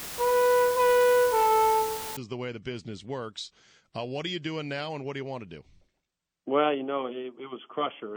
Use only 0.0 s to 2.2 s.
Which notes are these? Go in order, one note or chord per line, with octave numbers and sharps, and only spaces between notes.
B4
B4
A4